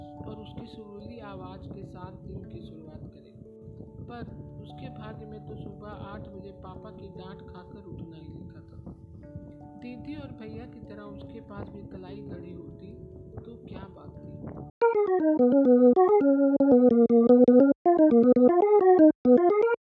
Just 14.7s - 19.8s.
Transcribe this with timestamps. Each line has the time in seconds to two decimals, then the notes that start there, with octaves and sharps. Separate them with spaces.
14.82 A#4
14.95 G#4
15.07 F#4
15.20 D#4
15.39 B3
15.52 C#4
15.65 B3
15.96 F#4
16.09 G#4
16.21 C#4
16.60 C#4
16.71 B3
16.91 A#3
17.10 A#3
17.29 B3
17.48 B3
17.60 C#4
17.86 F4
17.99 D#4
18.11 A#3
18.23 B3
18.36 B3
18.49 F4
18.62 G#4
18.81 F#4
18.99 D#4
19.25 B3
19.38 F4
19.50 G#4
19.63 A#4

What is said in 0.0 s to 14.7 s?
और उसकी सुरीली आवाज़ के साथ दिन की शुरुआत करें। पर उसके भाग्य में तो सुबह आठ बजे पापा की डांट खाकर उठना ही लिखा था। दीदी और भैया की तरह उसके पास भी कलाई घड़ी होती तो क्या बात थी।